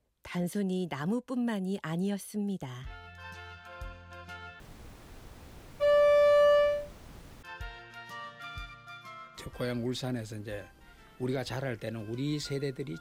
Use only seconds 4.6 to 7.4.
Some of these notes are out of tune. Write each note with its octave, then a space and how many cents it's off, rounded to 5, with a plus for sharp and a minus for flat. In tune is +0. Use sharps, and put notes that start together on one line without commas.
D5 -10